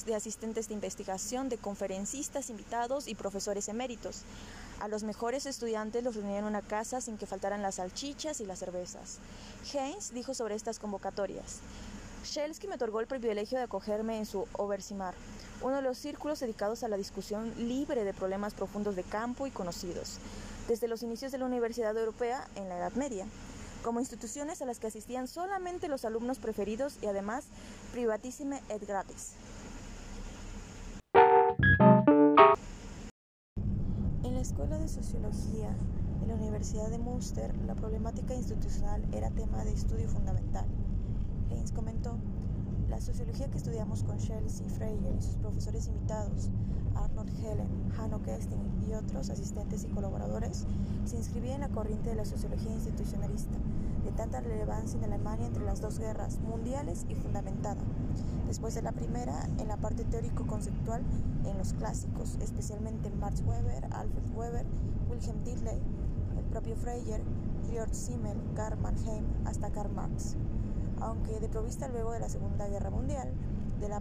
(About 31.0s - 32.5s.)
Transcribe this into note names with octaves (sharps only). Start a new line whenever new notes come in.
G4 A#4 F#5 A5
C2 F#2 G#6
C3 F#3 G#3 D#5 A5
D4 A4
G4 G#4 E5 A#5 C#6 D#6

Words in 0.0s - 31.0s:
de asistentes de investigación, de conferencistas invitados y profesores eméritos. A los mejores estudiantes los reunían en una casa sin que faltaran las salchichas y las cervezas. Haynes dijo sobre estas convocatorias. Shelsky me otorgó el privilegio de acogerme en su Oversimar, uno de los círculos dedicados a la discusión libre de problemas profundos de campo y conocidos, desde los inicios de la Universidad Europea en la Edad Media como instituciones a las que asistían solamente los alumnos preferidos y además privatissime et gratis.